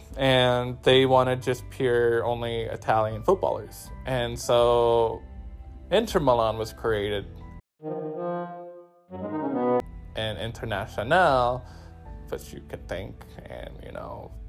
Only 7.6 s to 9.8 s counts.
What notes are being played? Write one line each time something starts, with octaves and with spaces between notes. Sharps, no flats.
D#3
F3
D#3
F3
F#2 F#3
G#2 G#3
D#3 D#4
C#3 C#4
B2 B3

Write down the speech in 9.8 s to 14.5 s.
and International, which you could think and, you know,